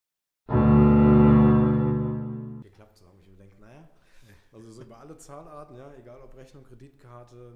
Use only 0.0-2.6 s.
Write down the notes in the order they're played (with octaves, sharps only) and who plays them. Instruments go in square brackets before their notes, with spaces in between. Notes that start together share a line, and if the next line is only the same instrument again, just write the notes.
[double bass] D2 B2